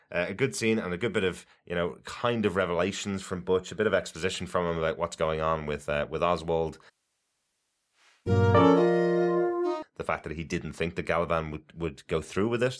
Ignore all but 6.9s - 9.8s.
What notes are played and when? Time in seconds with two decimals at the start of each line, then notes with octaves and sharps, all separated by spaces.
8.26 G2 A#2 F#3 A#3 A#4
8.55 F3 C#4 A4 A#4 D5
8.75 F4 D#5
9.64 D#4